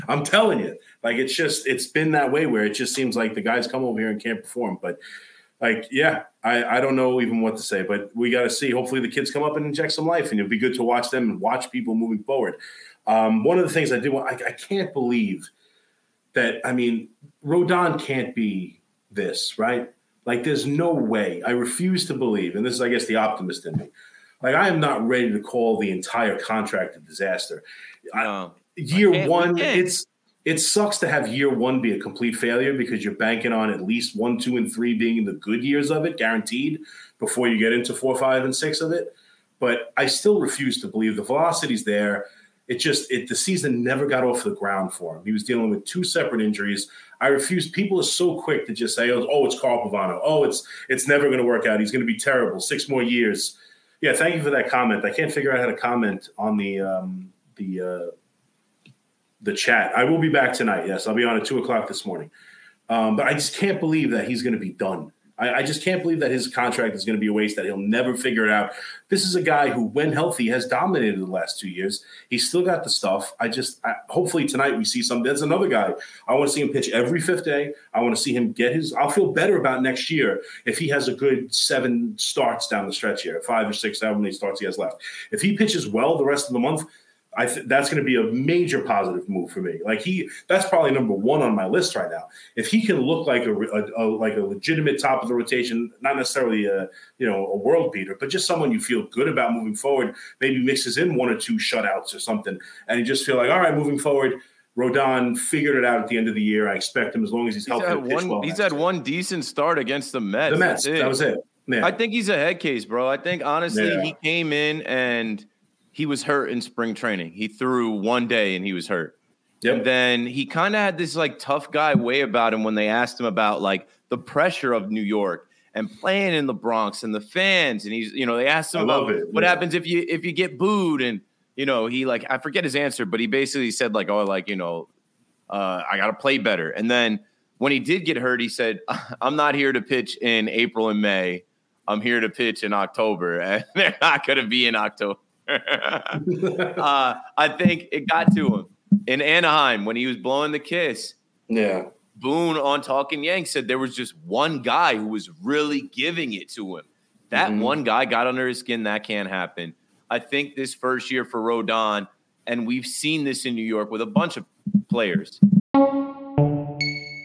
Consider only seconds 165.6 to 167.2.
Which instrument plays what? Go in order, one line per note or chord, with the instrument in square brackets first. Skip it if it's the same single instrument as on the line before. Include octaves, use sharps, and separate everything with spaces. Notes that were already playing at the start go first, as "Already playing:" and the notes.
[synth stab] C#4
D3
C#7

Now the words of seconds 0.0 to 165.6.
I'm telling you. Like it's just it's been that way where it just seems like the guys come over here and can't perform, but. Like, yeah, I, I don't know even what to say, but we got to see. Hopefully, the kids come up and inject some life, and it'll be good to watch them and watch people moving forward. Um, one of the things I do want, I, I can't believe that, I mean, Rodon can't be this, right? Like, there's no way. I refuse to believe, and this is, I guess, the optimist in me. Like, I am not ready to call the entire contract a disaster. No. I, year one, it's it sucks to have year one be a complete failure because you're banking on at least one, two, and three being the good years of it, guaranteed, before you get into four, five, and six of it. But I still refuse to believe the velocity's there it just it the season never got off the ground for him. He was dealing with two separate injuries. I refuse. People are so quick to just say, "Oh, it's Carl Pavano. Oh, it's it's never going to work out. He's going to be terrible. Six more years." Yeah, thank you for that comment. I can't figure out how to comment on the um, the uh, the chat. I will be back tonight. Yes, I'll be on at two o'clock this morning. Um, but I just can't believe that he's going to be done. I, I just can't believe that his contract is going to be a waste, that he'll never figure it out. This is a guy who, when healthy, has dominated the last two years. He's still got the stuff. I just, I, hopefully tonight we see some. That's another guy. I want to see him pitch every fifth day. I want to see him get his. I'll feel better about next year if he has a good seven starts down the stretch here, five or six, however many starts he has left. If he pitches well the rest of the month, I th- that's going to be a major positive move for me. Like he, that's probably number one on my list right now. If he can look like a, a, a, like a legitimate top of the rotation, not necessarily a you know a world beater, but just someone you feel good about moving forward. Maybe mixes in one or two shutouts or something, and you just feel like, all right, moving forward. Rodon figured it out at the end of the year. I expect him as long as he's, he's healthy. Had one, well he's had one decent start against the Mets. The Mets. That was it. Yeah. I think he's a head case, bro. I think honestly, yeah. he came in and he was hurt in spring training. He threw one day and he was hurt. Yep. And then he kind of had this like tough guy way about him when they asked him about like the pressure of New York and playing in the Bronx and the fans. And he's, you know, they asked him I about what yeah. happens if you if you get booed and you know, he like I forget his answer, but he basically said like, oh, like, you know, uh, I gotta play better. And then when he did get hurt, he said, I'm not here to pitch in April and May. I'm here to pitch in October. And they're not gonna be in October. uh, I think it got to him in Anaheim when he was blowing the kiss. Yeah. Boone on Talking Yank said there was just one guy who was really giving it to him. That mm-hmm. one guy got under his skin. That can't happen. I think this first year for Rodon, and we've seen this in New York with a bunch of players.